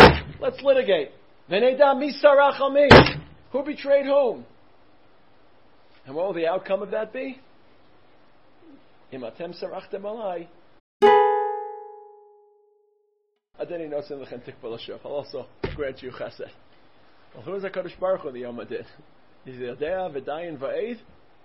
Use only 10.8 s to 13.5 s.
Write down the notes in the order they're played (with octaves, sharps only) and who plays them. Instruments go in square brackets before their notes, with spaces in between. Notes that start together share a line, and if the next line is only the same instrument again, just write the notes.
[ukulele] G#4 A4 B4